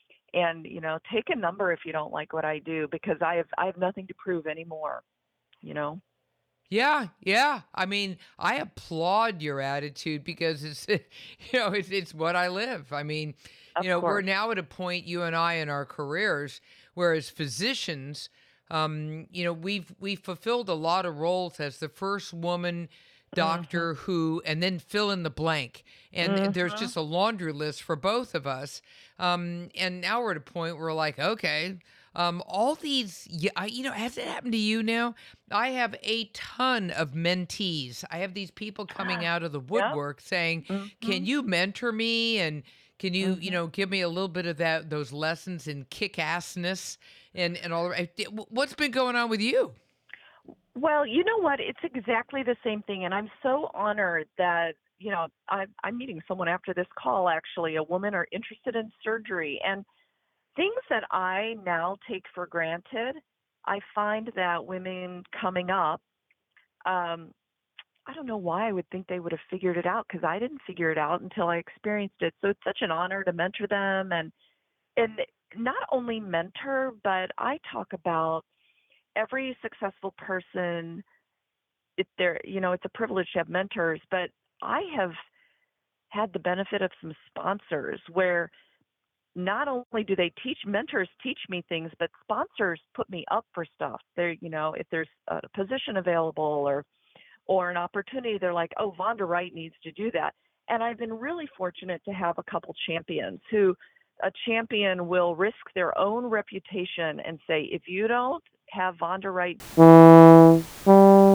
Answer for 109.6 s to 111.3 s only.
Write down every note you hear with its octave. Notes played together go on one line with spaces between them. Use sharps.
E3
G3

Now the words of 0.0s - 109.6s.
and you know, take a number if you don't like what I do because I have I have nothing to prove anymore. You know. Yeah, yeah. I mean, I applaud your attitude because it's you know it's it's what I live. I mean, of you know, course. we're now at a point you and I in our careers, whereas physicians um, you know, we've we've fulfilled a lot of roles as the first woman doctor mm-hmm. who, and then fill in the blank. And mm-hmm. there's just a laundry list for both of us. Um, and now we're at a point where we're like, okay, um, all these, you know, has it happened to you now? I have a ton of mentees. I have these people coming out of the woodwork yep. saying, mm-hmm. can you mentor me? And can you, mm-hmm. you know, give me a little bit of that, those lessons in kick assness and, and all that? What's been going on with you? Well, you know what? It's exactly the same thing. And I'm so honored that, you know, I, I'm meeting someone after this call, actually, a woman are interested in surgery. And things that I now take for granted, I find that women coming up, um, I don't know why I would think they would have figured it out because I didn't figure it out until I experienced it. So it's such an honor to mentor them and and not only mentor, but I talk about every successful person if they're you know it's a privilege to have mentors but i have had the benefit of some sponsors where not only do they teach mentors teach me things but sponsors put me up for stuff. They you know if there's a position available or or an opportunity they're like oh vonda wright needs to do that. And i've been really fortunate to have a couple champions who a champion will risk their own reputation and say if you don't have Vonda Wright